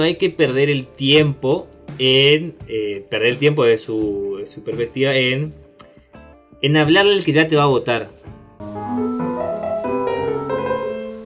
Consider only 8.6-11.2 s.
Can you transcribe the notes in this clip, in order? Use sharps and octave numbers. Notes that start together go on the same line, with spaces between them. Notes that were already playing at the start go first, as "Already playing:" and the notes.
Already playing: G#2
G#4
B3
A4
F3 B4
D#5
E5
G#3
E5
C3 B4
A#4
C#2
A4
A3 C5
B4
C5
A3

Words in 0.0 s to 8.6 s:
hay que perder el tiempo en eh, perder el tiempo de su, de su perspectiva en, en hablarle al que ya te va a votar